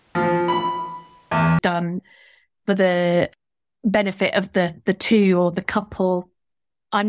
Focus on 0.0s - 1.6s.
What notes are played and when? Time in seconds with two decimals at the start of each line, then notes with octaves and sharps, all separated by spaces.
0.15 F3
0.48 B5
1.31 E2